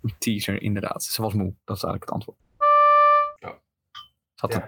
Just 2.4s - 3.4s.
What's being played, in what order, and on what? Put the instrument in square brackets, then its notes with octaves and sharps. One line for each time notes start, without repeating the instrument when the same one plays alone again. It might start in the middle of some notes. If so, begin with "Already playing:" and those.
[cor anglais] D5